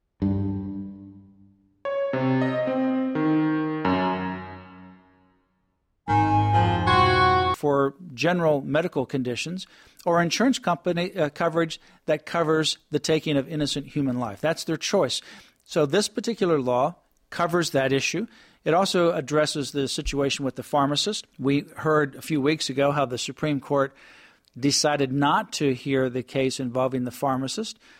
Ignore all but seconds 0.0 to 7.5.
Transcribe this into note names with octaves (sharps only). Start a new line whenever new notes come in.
G2
C#5
C3
D#5
C4
D#3
F#2
G#1 D#3 G#5
F2 G#2 F3
B2 G3 F#4 G5 C6 C#6 G#6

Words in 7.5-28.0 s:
for general medical conditions or insurance company uh, coverage that covers the taking of innocent human life. That's their choice. So this particular law covers that issue. It also addresses the situation with the pharmacist. We heard a few weeks ago how the Supreme Court decided not to hear the case involving the pharmacist.